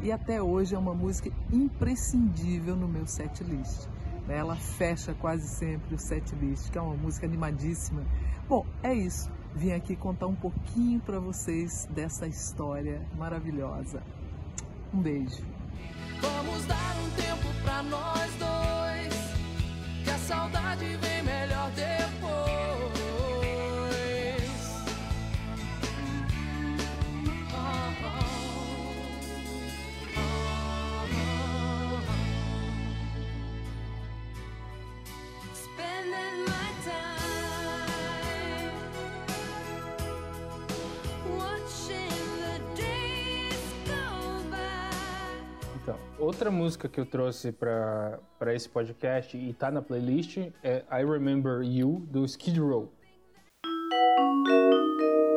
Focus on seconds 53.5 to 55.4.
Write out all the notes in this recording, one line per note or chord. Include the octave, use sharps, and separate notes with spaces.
E4
B4 F#5
C#4
F#4 A#4 E5
D#4
A#4 D#5